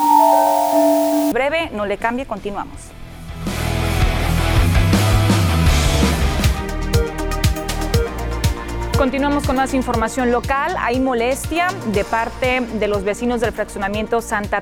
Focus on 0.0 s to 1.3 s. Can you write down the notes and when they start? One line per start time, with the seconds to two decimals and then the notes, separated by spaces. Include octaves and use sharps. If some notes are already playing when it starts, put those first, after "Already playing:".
Already playing: D4 G5 A#5
0.08 A5
0.19 E5 G5
0.33 C#5
0.46 F5
0.72 D4 E5
1.12 D4